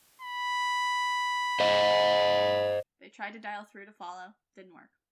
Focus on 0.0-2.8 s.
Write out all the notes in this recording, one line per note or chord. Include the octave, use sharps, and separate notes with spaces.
B5
C5 D#5